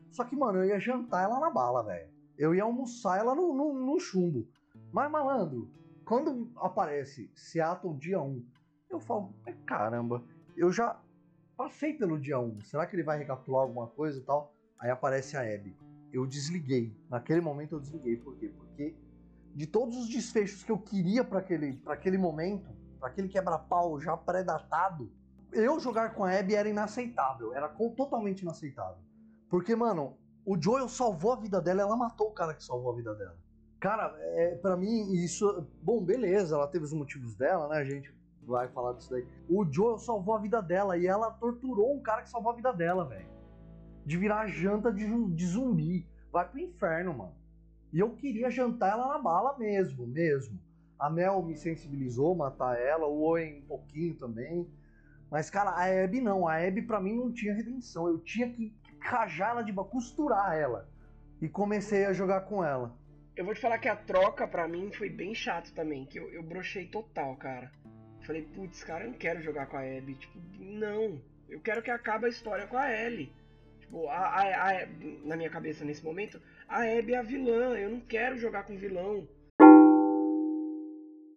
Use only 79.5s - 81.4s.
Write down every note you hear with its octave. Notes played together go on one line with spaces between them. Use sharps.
D#4 F4 G4 B4 G5 A5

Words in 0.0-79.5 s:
Só que, mano, eu ia jantar ela na bala, velho. Eu ia almoçar ela no, no, no, chumbo. Mas, malandro, quando aparece Seattle dia 1, eu falo, caramba, eu já passei pelo dia 1. Será que ele vai recapitular alguma coisa e tal? Aí aparece a Abby. Eu desliguei. Naquele momento eu desliguei. Por quê? Porque de todos os desfechos que eu queria para aquele, aquele momento, para aquele quebra-pau já pré-datado, eu jogar com a Abby era inaceitável. Era totalmente inaceitável. Porque, mano, o Joel salvou a vida dela, ela matou o cara que salvou a vida dela. Cara, é, para mim, isso. Bom, beleza, ela teve os motivos dela, né, gente? Vai falar disso daí. O Joel salvou a vida dela e ela torturou um cara que salvou a vida dela, velho. De virar janta de, de zumbi. Vai pro inferno, mano. E eu queria jantar ela na bala mesmo, mesmo. A Mel me sensibilizou matar ela, o Owen um pouquinho também. Mas, cara, a Abby não. A Abby pra mim não tinha redenção. Eu tinha que rajar ela de costurar ela. E comecei a jogar com ela. Eu vou te falar que a troca pra mim foi bem chato também. Que eu, eu brochei total, cara. Falei, putz, cara, eu não quero jogar com a Abby. Tipo, não. Eu quero que acabe a história com a Ellie. Tipo, a, a, a, na minha cabeça nesse momento, a Abby é a vilã. Eu não quero jogar com vilão.